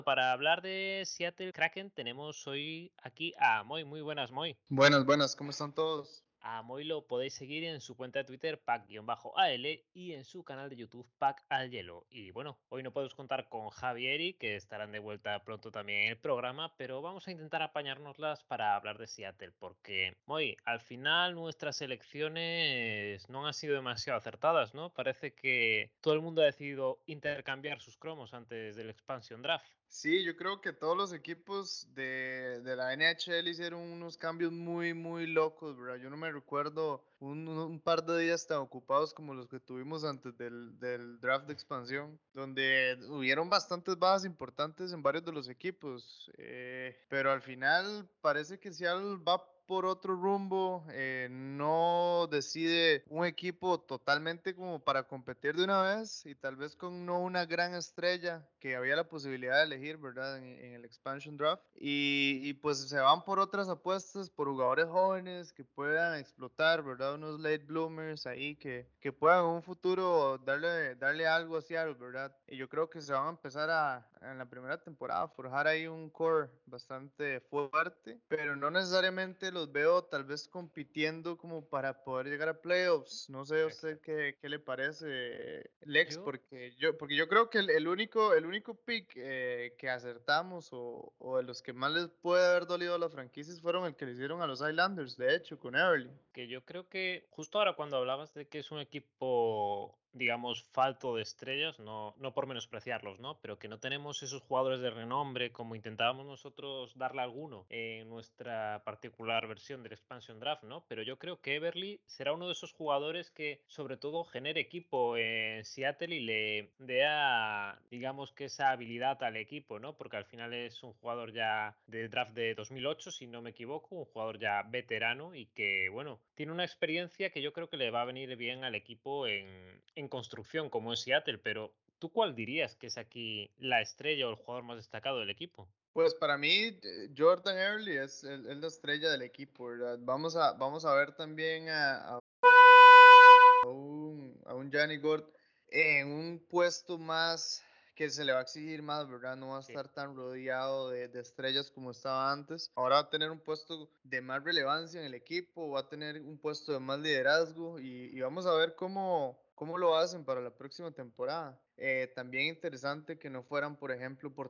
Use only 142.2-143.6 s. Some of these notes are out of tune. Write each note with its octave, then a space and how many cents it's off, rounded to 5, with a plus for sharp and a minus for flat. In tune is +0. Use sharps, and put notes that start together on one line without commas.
B4 +15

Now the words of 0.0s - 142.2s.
para hablar de Seattle Kraken tenemos hoy aquí a Moy. Muy buenas, Moy. Buenas, buenas, ¿cómo están todos? A Moy lo podéis seguir en su cuenta de Twitter, pack-al y en su canal de YouTube, pack al hielo. Y bueno, hoy no podemos contar con Javier y que estarán de vuelta pronto también en el programa, pero vamos a intentar apañárnoslas para hablar de Seattle, porque, Moy, al final nuestras elecciones no han sido demasiado acertadas, ¿no? Parece que todo el mundo ha decidido intercambiar sus cromos antes del expansion draft. Sí, yo creo que todos los equipos de, la NHL hicieron unos cambios muy, muy locos, ¿verdad? Yo no me recuerdo un, par de días tan ocupados como los que tuvimos antes del, draft de expansión, donde hubieron bastantes bajas importantes en varios de los equipos, eh, pero al final parece que Seattle va por otro rumbo, eh, no decide un equipo totalmente como para competir de una vez y tal vez con no una gran estrella que había la posibilidad de elegir, ¿verdad? En, el expansion draft. Y, pues se van por otras apuestas, por jugadores jóvenes que puedan explotar, ¿verdad? Unos late bloomers ahí que, que puedan en un futuro darle, darle algo hacia algo, ¿verdad? Y yo creo que se van a empezar a, en la primera temporada, a forjar ahí un core bastante fuerte, pero no necesariamente los veo tal vez compitiendo como para poder llegar a playoffs. No sé a usted qué, qué, le parece, Lex, porque yo porque yo creo que el, único el único pick eh, que acertamos o, o, de los que más les puede haber dolido a las franquicias fueron el que le hicieron a los Islanders, de hecho, con Everly. Que yo creo que justo ahora cuando hablabas de que es un equipo digamos, falto de estrellas, no, no por menospreciarlos, ¿no? Pero que no tenemos esos jugadores de renombre como intentábamos nosotros darle alguno en nuestra particular versión del Expansion Draft, ¿no? Pero yo creo que Everly será uno de esos jugadores que sobre todo genere equipo en Seattle y le dé, digamos, que esa habilidad al equipo, ¿no? Porque al final es un jugador ya del draft de 2008, si no me equivoco, un jugador ya veterano y que, bueno, tiene una experiencia que yo creo que le va a venir bien al equipo en construcción como es Seattle, pero ¿tú cuál dirías que es aquí la estrella o el jugador más destacado del equipo? Pues para mí, eh, Jordan Early es, la estrella del equipo, ¿verdad? Vamos a, vamos a ver también a,